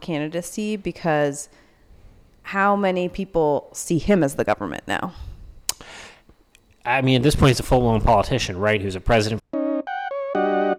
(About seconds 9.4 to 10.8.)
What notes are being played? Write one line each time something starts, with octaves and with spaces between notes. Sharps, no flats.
C#4 D#4
F#5 G5
C#5
G3 D4 F#4 G4 D#5 F#5